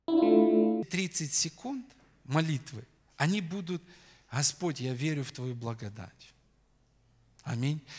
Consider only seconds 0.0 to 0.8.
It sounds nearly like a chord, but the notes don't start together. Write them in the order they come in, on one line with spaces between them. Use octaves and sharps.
E4 D4 F4 A3